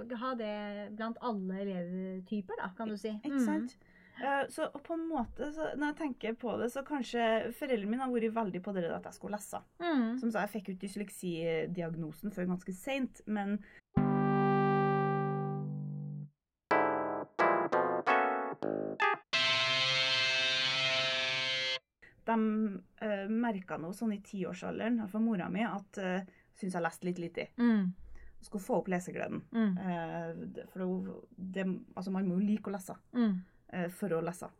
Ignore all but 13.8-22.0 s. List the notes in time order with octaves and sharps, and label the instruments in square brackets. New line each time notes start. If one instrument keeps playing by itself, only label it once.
[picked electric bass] D3 G3 B3 [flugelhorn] G4
[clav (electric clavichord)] G#2 D3 E4 G4
A#2 E3 F3 G3 G#3 E4
F2 B2 F3
A#3 B3 C#4 F#4 A4 E5
G#1
G4 G#4 A5
[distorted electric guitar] C5 E5